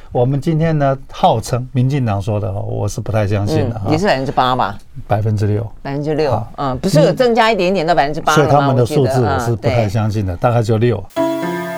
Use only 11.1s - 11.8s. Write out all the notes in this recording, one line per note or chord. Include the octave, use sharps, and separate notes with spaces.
C#3 E4
F3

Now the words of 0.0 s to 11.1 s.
我们今天呢，号称民进党说的，我是不太相信的。也是百分之八吧？百分之六，百分之六。嗯，不是有增加一点点到百分之八？所以他们的数字我是不太相信的，大概就六。